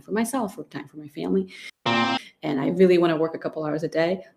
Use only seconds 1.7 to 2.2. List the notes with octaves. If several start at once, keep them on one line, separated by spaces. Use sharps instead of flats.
A#2 C4